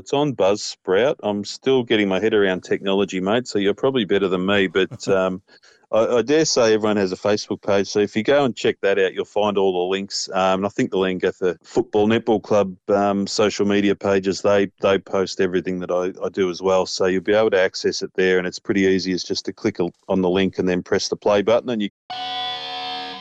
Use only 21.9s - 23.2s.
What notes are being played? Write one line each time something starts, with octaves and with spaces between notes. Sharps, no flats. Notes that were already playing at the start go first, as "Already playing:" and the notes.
A#4 F#5